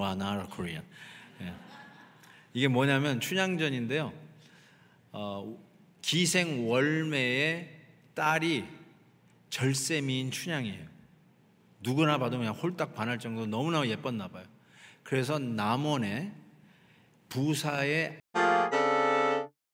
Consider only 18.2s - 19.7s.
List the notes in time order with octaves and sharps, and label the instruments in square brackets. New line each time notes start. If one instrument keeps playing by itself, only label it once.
[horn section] F3 A3 A#3 F4 G4 G#4
C#3 C4 D4 A4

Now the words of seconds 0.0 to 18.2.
are not a Korean. 예. 이게 뭐냐면 춘향전인데요. 어, 기생 월매의 딸이 절세미인 춘향이에요. 누구나 봐도 그냥 홀딱 반할 정도로 너무나 예뻤나 봐요. 그래서 남원의 부사의